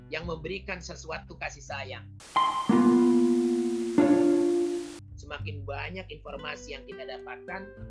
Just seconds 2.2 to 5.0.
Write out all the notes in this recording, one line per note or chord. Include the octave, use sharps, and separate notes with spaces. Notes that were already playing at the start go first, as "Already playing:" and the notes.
C6
A#3 B3 F4
D4 F4 C#5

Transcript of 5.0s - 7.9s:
Semakin banyak informasi yang kita dapatkan